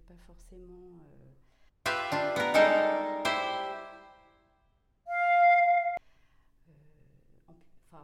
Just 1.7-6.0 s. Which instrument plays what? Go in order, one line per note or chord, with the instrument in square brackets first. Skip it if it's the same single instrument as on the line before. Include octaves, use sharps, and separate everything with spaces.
[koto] F4 G4 B4 E5 F5
D4 F4
B3 A#4
G3 G#3 D#4 A4 A#4 F5
E4 G4 C5
[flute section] F5